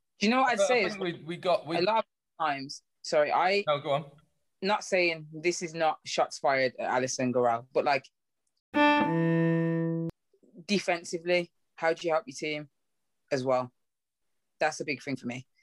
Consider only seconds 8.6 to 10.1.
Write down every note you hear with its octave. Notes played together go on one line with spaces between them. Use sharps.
D4
E3